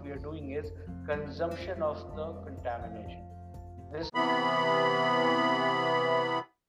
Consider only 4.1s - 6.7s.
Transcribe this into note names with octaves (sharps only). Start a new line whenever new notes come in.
C3 E3 B3 B5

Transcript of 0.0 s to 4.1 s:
we are doing is consumption of the contamination. This